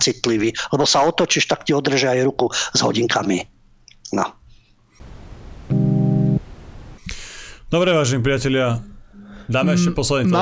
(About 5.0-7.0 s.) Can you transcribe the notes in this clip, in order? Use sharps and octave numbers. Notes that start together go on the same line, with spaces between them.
C3 D#3 G3